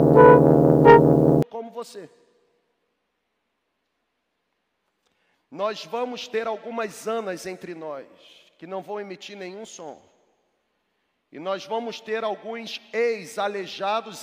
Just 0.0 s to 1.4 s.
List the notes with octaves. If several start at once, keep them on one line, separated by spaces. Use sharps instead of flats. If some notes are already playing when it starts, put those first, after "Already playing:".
Already playing: D#2 C#3 E3
A4 B4
G#4 A#4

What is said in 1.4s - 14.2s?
como você. Nós vamos ter algumas anas entre nós que não vão emitir nenhum som. E nós vamos ter alguns ex-aleijados